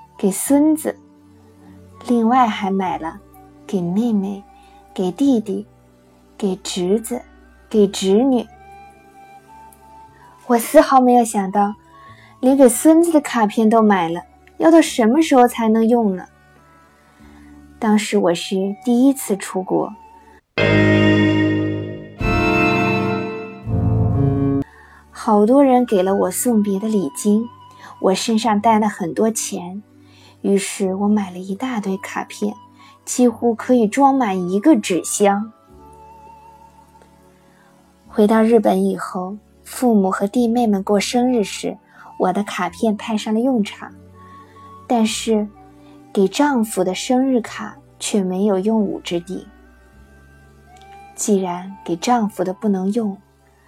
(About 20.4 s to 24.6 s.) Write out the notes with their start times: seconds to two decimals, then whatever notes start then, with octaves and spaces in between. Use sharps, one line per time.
20.58 G#1 G#3 D#4 C5 G#5
22.20 G#2 C3 G3 A3 C4 D#4 F4 E6
23.64 A1 F2
24.13 C#3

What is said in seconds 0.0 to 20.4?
给孙子，另外还买了给妹妹、给弟弟、给侄子、给侄女。我丝毫没有想到。连给孙子的卡片都买了，要到什么时候才能用呢？当时我是第一次出国，